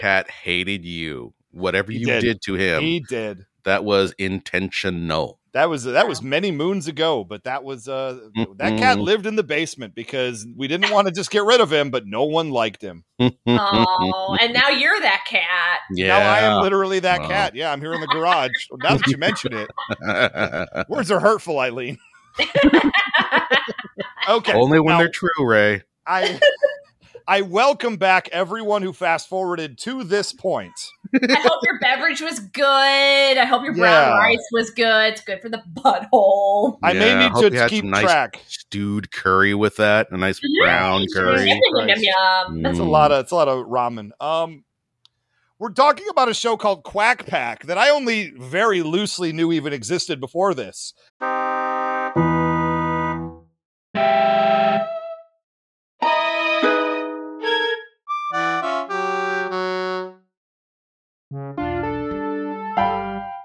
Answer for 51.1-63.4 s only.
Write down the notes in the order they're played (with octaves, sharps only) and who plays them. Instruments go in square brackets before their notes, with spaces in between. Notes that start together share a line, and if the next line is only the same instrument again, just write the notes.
[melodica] C4 D#4 G4
[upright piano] E2 [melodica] D#4 B4
[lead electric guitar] G#3 G4 [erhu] E5
[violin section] E4 D#5 D#6 [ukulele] A#5
[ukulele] D#4 G#4 B4
[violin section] A4 A#4 G#6
[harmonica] D6
E3 D5 F#5
C#4 F4 E5
F#3 G4
F#3
[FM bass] C#3
[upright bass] B1 E2 [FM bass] D4 [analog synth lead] F4
[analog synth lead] A4
[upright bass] G3
[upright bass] G1 F#2 [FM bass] G3 [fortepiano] F5 G5 B5